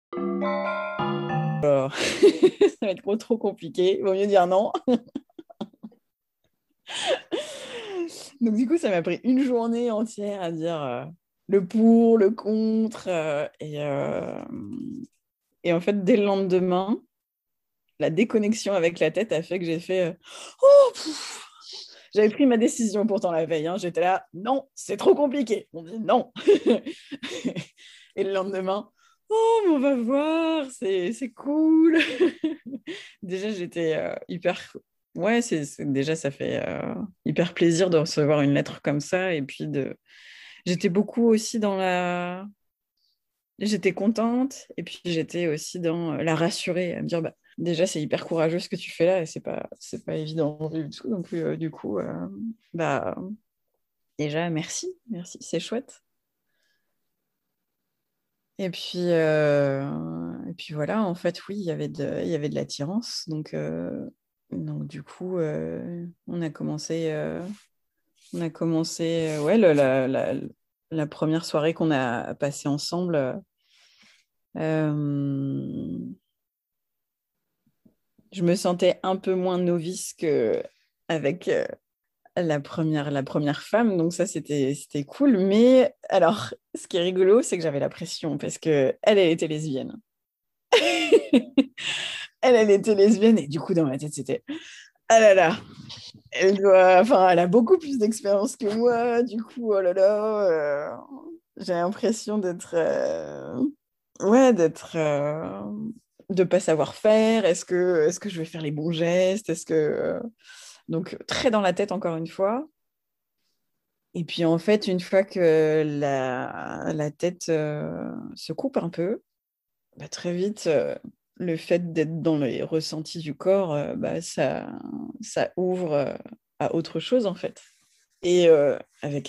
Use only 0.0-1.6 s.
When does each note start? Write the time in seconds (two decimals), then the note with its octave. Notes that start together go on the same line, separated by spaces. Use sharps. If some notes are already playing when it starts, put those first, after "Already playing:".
0.13 G3 F4
0.41 D5 E5 C6 E6
0.64 D#5 F5 C6 F6 D7 D#7
0.99 D3 G#3 F4 G#5 B5 D#6
1.29 D#3 G5 A6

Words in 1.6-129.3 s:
là, ça va être trop, trop compliqué, il vaut mieux dire non. Donc du coup, ça m'a pris une journée entière à dire le pour, le contre. et, et en fait, dès le lendemain, la déconnexion avec la tête a fait que j'ai fait euh, oh, j'avais pris ma décision pourtant la veille. Hein. J'étais là, non, c'est trop compliqué. On dit non. et le lendemain, oh, on va voir, c'est cool. déjà, j'étais euh, hyper. Ouais, déjà, ça fait euh, hyper plaisir de recevoir une lettre comme ça. Et puis, de... j'étais beaucoup aussi dans la. J'étais contente. Et puis, j'étais aussi dans la rassurer, à me dire, bah, déjà c'est hyper courageux ce que tu fais là et c'est pas c'est pas évident du tout donc euh, du coup euh, bah déjà merci merci c'est chouette. Et puis euh, et puis voilà en fait oui il y avait de il y avait de l'attirance donc donc du coup on a commencé on a commencé ouais la, la, la, première soirée qu'on a passée ensemble je me sentais un peu moins novice qu'avec euh, la, première, la première femme. Donc ça, c'était cool. Mais alors, ce qui est rigolo, c'est que j'avais la pression parce qu'elle, elle était lesbienne. elle, elle était lesbienne. Et du coup, dans ma tête, c'était... Ah là là, elle doit, enfin, elle a beaucoup plus d'expérience que moi. Du coup, oh là là, euh, j'ai l'impression d'être, euh, ouais, d'être, de pas savoir faire Est-ce que, est que je vais faire les bons gestes Est-ce que euh, donc très dans la tête encore une fois. Et puis en fait, une fois que la, la tête euh, se coupe un peu, bah, très vite, euh, le fait d'être dans les ressentis du corps, bah, ça, ça ouvre à autre chose en fait. Et avec